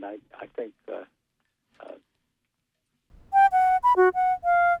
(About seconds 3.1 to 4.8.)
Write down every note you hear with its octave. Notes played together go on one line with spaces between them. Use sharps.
G5
F#5
B5
F#4
F#5
F5